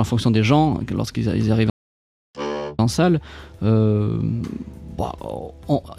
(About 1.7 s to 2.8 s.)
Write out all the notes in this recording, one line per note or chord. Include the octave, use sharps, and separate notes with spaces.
D2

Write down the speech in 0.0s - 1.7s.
en fonction des gens lorsqu'ils arrivent